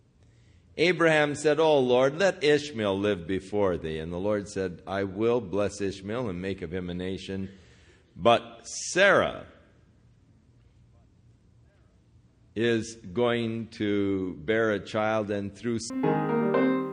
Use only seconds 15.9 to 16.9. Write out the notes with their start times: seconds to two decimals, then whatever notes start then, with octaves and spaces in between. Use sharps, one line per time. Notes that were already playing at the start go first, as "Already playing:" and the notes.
Already playing: C4
16.03 D#3 G#3 G#4
16.29 A#3 A#4
16.41 G3
16.54 C4 C5